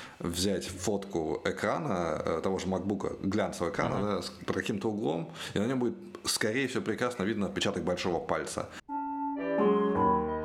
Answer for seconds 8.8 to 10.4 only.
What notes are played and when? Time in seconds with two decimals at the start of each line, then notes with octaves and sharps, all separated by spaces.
8.89 C#4 A5
9.37 E3 G4 D5
9.58 F#3 G#3 C6
9.95 D#2 B5
10.28 D#5